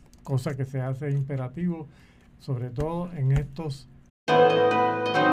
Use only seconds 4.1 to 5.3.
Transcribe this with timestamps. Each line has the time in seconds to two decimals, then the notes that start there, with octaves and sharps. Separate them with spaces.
4.28 A2 E3 B3 C5
4.50 D#5
4.71 B4
5.06 D#5
5.14 F#3 C4 D#4 C5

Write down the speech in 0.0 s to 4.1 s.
cosa que se hace imperativo, sobre todo en estos